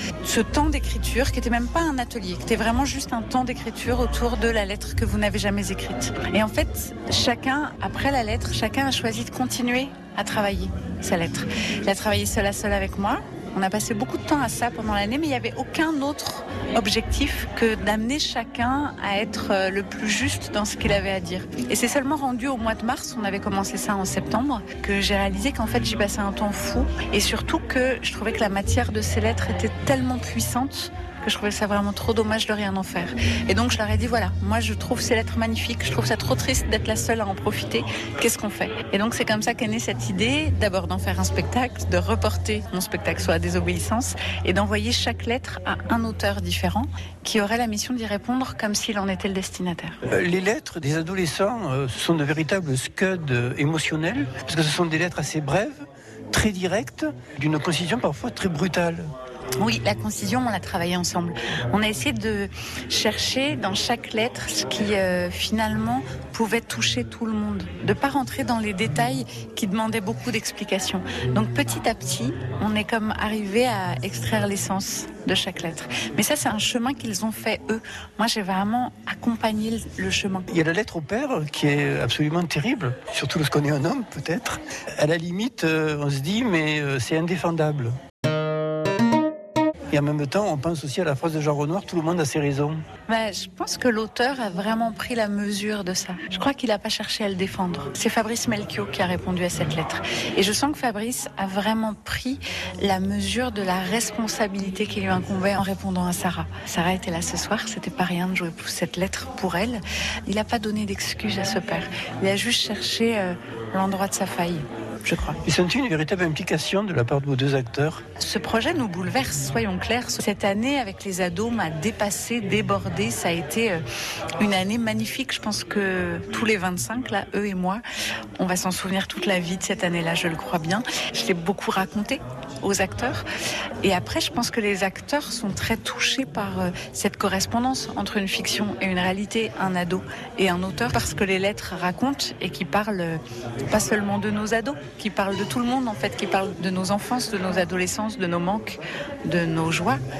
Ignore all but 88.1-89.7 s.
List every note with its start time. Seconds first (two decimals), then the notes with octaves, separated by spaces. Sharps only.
88.24 D#3
88.85 G3
88.99 A#3
89.12 D#4
89.56 D#4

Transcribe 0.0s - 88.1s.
ce temps d'écriture qui était même pas un atelier, qui était vraiment juste un temps d'écriture autour de la lettre que vous n'avez jamais écrite. Et en fait, chacun, après la lettre, chacun a choisi de continuer à travailler sa lettre. Il a travaillé seul à seul avec moi, on a passé beaucoup de temps à ça pendant l'année, mais il n'y avait aucun autre objectif que d'amener chacun à être euh, le plus juste dans ce qu'il avait à dire. Et c'est seulement rendu au mois de mars, on avait commencé ça en septembre, que j'ai réalisé qu'en fait j'y passais un temps fou et surtout que je trouvais que la matière de ces lettres était tellement puissante que je trouvais ça vraiment trop dommage de rien en faire. Et donc je leur ai dit voilà, moi je trouve ces lettres magnifiques, je trouve ça trop triste d'être la seule à en profiter. Qu'est-ce qu'on fait? Et donc c'est comme ça qu'est née cette idée d'abord d'en faire un spectacle, de reporter mon spectacle sur la désobéissance et d'envoyer chaque lettre à un auteur différent qui aurait la mission d'y répondre comme s'il en était le destinataire. Euh, Les lettres des adolescents, euh, sont de véritables scuds euh, émotionnels, parce que ce sont des lettres assez brèves, très directes, d'une concision parfois très brutale. Oui, la concision, on l'a travaillé ensemble. On a essayé de chercher dans chaque lettre ce qui euh, finalement pouvait toucher tout le monde, de pas rentrer dans les détails qui demandaient beaucoup d'explications. Donc petit à petit, on est comme arrivé à extraire l'essence de chaque lettre. Mais ça, c'est un chemin qu'ils ont fait eux. Moi, j'ai vraiment accompagné le- chemin. Il y a la lettre au père qui est absolument terrible, surtout lorsqu'on est un homme peut-être. À la limite, euh, on se dit mais euh, c'est indéfendable.